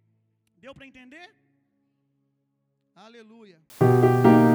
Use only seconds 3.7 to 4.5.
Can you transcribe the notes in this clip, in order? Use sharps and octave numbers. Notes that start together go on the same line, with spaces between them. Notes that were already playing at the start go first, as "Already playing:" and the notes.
B2 G4
G4
A#3 D#4 G4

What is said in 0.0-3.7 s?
Deu para entender? Aleluia.